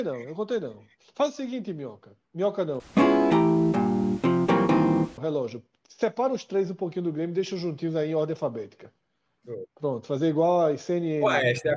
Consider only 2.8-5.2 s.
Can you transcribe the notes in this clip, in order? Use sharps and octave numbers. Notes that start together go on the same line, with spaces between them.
G#3 B3 C#4 E4 F4 G#4
E3 A3 E4 G4 A#5
G2 A#2
C3 F3
A#2 E3 F#3 G3 A#3 C4
G2 A#2 D#3 E3 C4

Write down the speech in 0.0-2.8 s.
não, eu contei não. Faz o seguinte, Minhoca. Minhoca não,